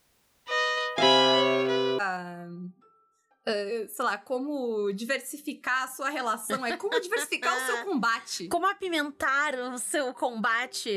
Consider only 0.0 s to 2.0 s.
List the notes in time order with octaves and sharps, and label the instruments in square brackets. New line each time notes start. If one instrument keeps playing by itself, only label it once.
[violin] B4 D#5
[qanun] C3 E5 F5 [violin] G#5 B5
[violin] C#5
B4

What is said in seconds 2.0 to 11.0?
ah, sei lá, como diversificar a sua relação, é como diversificar o seu combate. Como apimentar o seu combate?